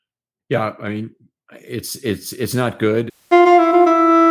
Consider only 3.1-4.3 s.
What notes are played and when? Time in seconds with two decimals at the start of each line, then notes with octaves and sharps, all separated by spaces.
3.32 F4
3.46 F4
3.59 E4
3.73 F4
3.86 E4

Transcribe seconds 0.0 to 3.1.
Yeah, I mean, it's it's it's not good.